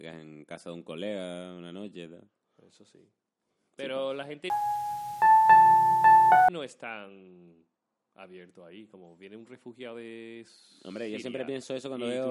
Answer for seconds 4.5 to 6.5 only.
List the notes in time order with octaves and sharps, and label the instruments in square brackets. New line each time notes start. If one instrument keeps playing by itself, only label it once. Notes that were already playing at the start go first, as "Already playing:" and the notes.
Already playing: [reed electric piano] G#5
A5
A5
A5
F#5